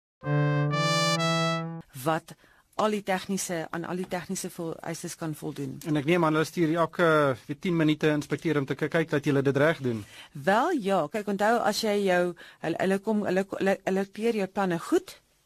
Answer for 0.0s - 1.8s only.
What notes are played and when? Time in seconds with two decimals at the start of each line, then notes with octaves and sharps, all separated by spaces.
0.24 D3 C5
0.71 E3 D5
1.18 E5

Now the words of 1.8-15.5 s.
wat al die tegniese aan al die tegniese vereistes kan voldoen. En ek neem aan hulle stuur elke vir 10 minute inspekteer om te kyk dat jy dit reg doen. Wel ja, kyk onthou as jy jou hulle hulle kom hulle hulle, hulle keer jou planne goed